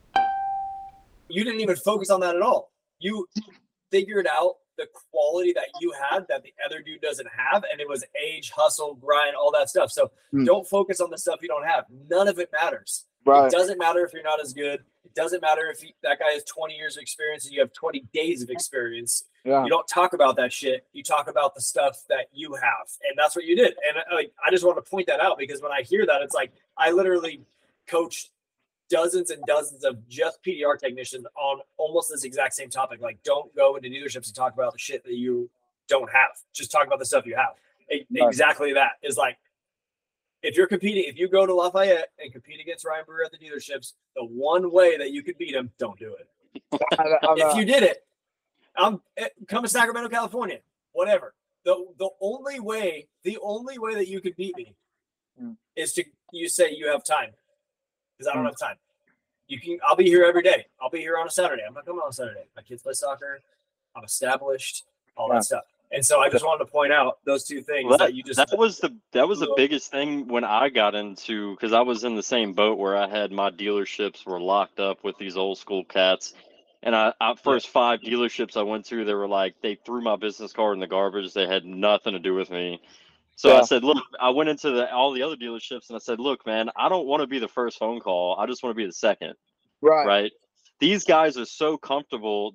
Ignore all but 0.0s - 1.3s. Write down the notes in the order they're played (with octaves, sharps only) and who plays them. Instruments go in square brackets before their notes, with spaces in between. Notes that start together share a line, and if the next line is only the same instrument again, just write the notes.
[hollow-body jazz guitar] G5